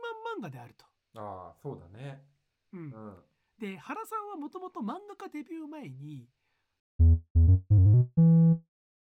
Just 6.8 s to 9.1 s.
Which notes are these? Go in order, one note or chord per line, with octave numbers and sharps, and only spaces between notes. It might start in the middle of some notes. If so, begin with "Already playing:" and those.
E2
E2
F#2
G#2
F#2
G#2
B2
E3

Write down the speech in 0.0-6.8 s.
マン漫画であると。ああそうだねうん。うん。で原さんはもともと漫画家デビュー前に